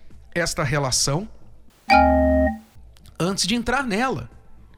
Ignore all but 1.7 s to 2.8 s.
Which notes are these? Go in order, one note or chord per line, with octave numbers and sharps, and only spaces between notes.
D2 C4 D#5 G5 G#5 F6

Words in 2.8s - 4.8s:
antes de entrar nela.